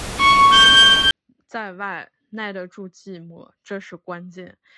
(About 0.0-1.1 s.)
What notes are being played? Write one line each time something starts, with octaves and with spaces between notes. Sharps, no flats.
C#6
G6